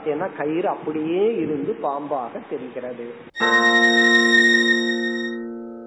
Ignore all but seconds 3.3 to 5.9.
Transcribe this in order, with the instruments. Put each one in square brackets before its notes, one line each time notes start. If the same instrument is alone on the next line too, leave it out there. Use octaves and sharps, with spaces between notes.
[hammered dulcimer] A#2 A4 C5 [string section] A#6